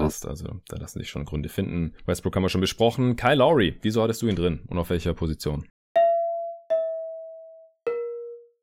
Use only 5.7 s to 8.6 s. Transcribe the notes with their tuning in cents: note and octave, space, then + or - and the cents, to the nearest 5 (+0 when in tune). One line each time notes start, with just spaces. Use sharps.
E5 +45
E5 -25
A#4 +25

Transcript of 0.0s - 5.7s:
Last. Also da lassen sich schon Gründe finden. Westbrook haben wir schon besprochen. Kyle Lowry, wieso hattest du ihn drin und auf welcher Position?